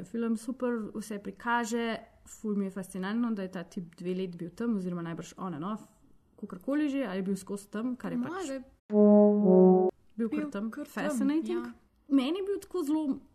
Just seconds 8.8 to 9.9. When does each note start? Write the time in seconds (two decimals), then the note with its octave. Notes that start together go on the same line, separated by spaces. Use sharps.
8.93 G#3
9.44 F#3